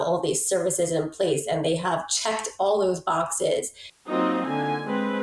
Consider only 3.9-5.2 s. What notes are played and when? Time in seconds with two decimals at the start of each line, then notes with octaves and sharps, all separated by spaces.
4.08 F#3 A#3 C4 D#4 F4 D#5
4.46 D3 A#3 G#5
4.85 G#3 C4 B4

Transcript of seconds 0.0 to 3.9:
all these services in place and they have checked all those boxes